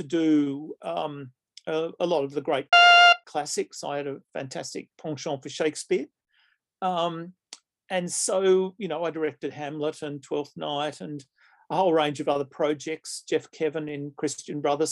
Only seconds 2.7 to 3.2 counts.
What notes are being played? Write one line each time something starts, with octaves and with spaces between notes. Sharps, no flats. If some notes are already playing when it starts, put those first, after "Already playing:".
F5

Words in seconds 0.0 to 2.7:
do um, a, a, lot of the great